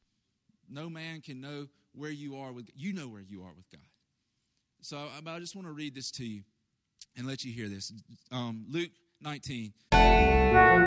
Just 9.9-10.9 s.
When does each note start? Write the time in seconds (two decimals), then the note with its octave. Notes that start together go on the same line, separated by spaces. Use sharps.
9.92 F1 A3 F#5
10.18 C2
10.51 A#2 F#4
10.69 F3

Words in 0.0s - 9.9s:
No man can know where you are with you know where you are with God. So I, I just want to read this to you and let you hear this. Um, Luke 19,